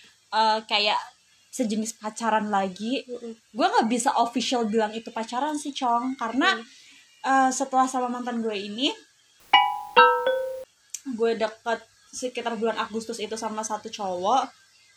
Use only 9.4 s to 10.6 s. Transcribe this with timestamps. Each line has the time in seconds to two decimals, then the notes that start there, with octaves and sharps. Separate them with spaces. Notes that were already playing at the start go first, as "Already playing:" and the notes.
9.53 G5 G#5 B5 B6
9.97 B4 A#5 B5 E6 G6
10.27 C5